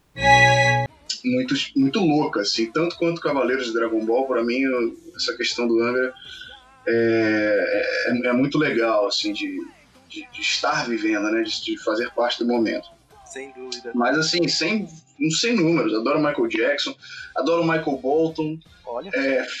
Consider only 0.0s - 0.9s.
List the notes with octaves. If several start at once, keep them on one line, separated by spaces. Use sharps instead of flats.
B1 C#5 G#5 B6